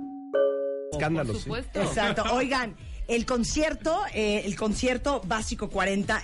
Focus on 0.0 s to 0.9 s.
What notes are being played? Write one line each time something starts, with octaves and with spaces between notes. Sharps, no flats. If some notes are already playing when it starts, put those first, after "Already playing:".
Already playing: C#4
G#4 C#5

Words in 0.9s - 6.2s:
escándalos. por ¿sí? supuesto. Exacto. Oigan, el concierto, eh, el concierto básico 40